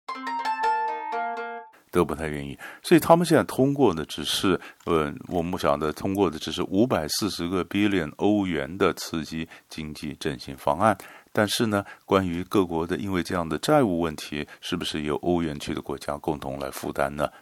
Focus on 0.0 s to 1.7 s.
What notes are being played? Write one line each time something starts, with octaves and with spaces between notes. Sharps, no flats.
C6
C4
A#5
C4
A5
A#3 A5
D#4
A#3
A#3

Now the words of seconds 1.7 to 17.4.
都不太愿意，所以他们现在通过的只是，呃，我们想的通过的只是五百四十个 billion 欧元的刺激经济振兴方案。但是呢，关于各国的因为这样的债务问题，是不是由欧元区的国家共同来负担呢？